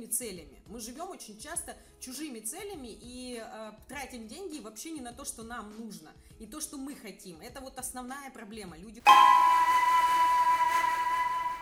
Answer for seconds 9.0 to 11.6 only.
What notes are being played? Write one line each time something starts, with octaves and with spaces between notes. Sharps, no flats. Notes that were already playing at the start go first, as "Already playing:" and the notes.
G#5 B5 C6